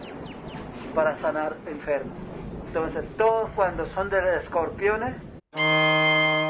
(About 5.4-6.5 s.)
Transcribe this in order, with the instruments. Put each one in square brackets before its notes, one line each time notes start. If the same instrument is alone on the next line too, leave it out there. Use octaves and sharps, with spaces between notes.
[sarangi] D#3 [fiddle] C6